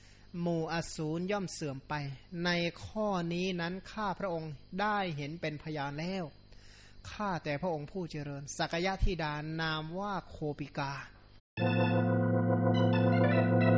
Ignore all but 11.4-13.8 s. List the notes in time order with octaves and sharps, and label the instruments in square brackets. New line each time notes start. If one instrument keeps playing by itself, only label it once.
[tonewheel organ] A2 F3 B3 A5
B5
A5
F5
D5
E5
E5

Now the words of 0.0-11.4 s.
หมู่อสูรย่อมเสื่อมไปในข้อนี้นั้นข้าพระองค์ได้เห็นเป็นพยานแล้วข้าแต่พระองค์ผู้เจริญสักยะธิดานามว่าโคปิกา